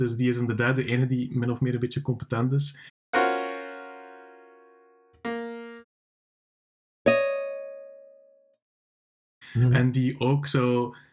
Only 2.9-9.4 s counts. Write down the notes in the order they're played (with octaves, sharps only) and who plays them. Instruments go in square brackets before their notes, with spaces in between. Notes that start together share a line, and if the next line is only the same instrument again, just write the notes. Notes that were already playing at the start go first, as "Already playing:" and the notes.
[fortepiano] C#4 F4 F#4 A#4 C5 F#5
A#3
[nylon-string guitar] C#5 D#5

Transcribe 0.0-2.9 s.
Dus die is inderdaad de ene die min of meer een beetje competent is.